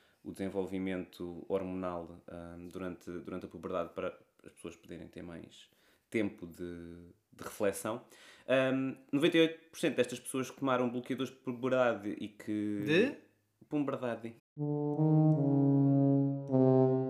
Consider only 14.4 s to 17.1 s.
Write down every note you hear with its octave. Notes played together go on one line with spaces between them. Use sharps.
D3
D#3
C#3
C3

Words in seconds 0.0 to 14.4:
o desenvolvimento hormonal ah, durante, durante a puberdade para as pessoas poderem ter mais tempo de, de reflexão. Um, 98% destas pessoas que tomaram bloqueadores de puberdade e que... De? Puberdade.